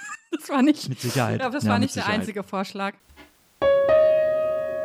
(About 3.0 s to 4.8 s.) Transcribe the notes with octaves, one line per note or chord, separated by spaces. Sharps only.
C#5
D#5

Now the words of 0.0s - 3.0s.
Das war nicht. Mit Sicherheit. Ich glaube, das Ja, war nicht der Sicherheit. einzige Vorschlag.